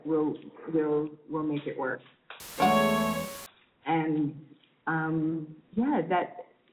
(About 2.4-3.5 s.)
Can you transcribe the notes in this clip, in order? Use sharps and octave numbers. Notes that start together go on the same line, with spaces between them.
E2 G#3 A3 D4 F#4 C#5